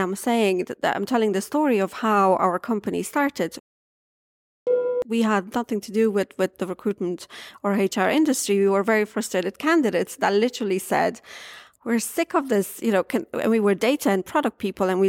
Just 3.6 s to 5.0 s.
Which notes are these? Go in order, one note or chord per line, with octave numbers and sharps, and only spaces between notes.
B4